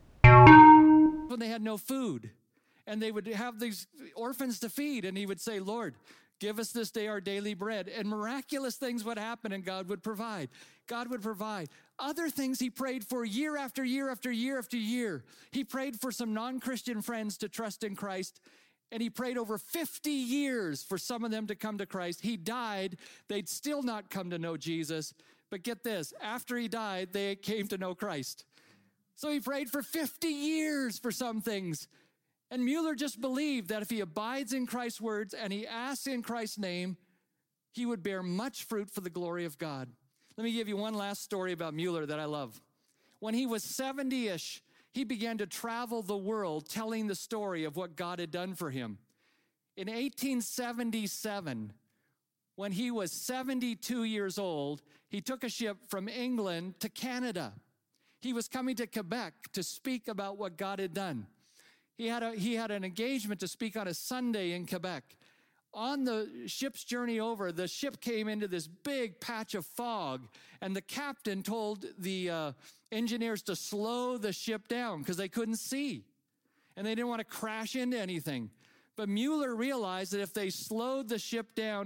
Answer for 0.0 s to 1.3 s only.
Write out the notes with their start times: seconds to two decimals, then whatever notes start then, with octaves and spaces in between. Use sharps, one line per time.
0.24 B2
0.47 D#4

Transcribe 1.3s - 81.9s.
when they had no food and they would have these orphans to feed. And he would say, Lord, give us this day our daily bread. And miraculous things would happen and God would provide. God would provide. Other things he prayed for year after year after year after year. He prayed for some non Christian friends to trust in Christ. And he prayed over 50 years for some of them to come to Christ. He died. They'd still not come to know Jesus. But get this after he died, they came to know Christ. So he prayed for 50 years for some things. And Mueller just believed that if he abides in Christ's words and he asks in Christ's name, he would bear much fruit for the glory of God. Let me give you one last story about Mueller that I love. When he was 70 ish, he began to travel the world telling the story of what God had done for him. In 1877, when he was 72 years old, he took a ship from England to Canada. He was coming to Quebec to speak about what God had done. He had, a, he had an engagement to speak on a Sunday in Quebec. On the ship's journey over, the ship came into this big patch of fog, and the captain told the uh, engineers to slow the ship down because they couldn't see. And they didn't want to crash into anything. But Mueller realized that if they slowed the ship down,